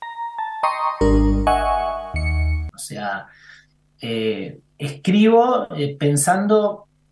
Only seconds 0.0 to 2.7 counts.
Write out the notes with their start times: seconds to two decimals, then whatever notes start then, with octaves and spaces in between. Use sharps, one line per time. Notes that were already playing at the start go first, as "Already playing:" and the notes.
0.02 A#5
0.38 A5
0.63 D#5 G5 A#5 C6 C#6 D#6
1.01 G#1 G3 D4 A#4
1.47 D#5 E5 F#5 G#5 C#6
2.14 D#2 C#7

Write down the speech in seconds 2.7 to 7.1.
O sea, eh, escribo eh, pensando,